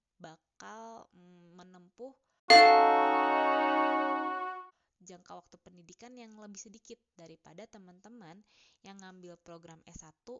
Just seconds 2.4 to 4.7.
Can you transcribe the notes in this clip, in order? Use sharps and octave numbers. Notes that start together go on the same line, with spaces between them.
C#4 D#4 F#4 A4 F5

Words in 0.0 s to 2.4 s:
bakal mm, menempuh